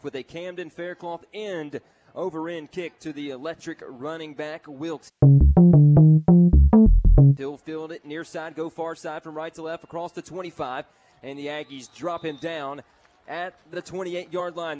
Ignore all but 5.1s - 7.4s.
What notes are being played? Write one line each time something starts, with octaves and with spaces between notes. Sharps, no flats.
C#3
C#2
F3
D3
D#3
F3
C#2
A3
E1
E1
C#3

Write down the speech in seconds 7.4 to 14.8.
He'll field it near side, go far side from right to left across the 25 and the Aggies drop him down at the 28 yard line.